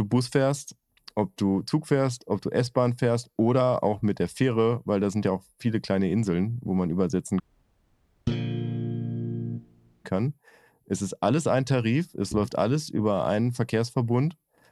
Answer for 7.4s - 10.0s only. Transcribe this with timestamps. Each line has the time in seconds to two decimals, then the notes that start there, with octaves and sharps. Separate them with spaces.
8.27 A#2 D3 F3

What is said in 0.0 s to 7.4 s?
Bus fährst, ob du Zug fährst, ob du S-Bahn fährst oder auch mit der Fähre, weil da sind ja auch viele kleine Inseln, wo man übersetzen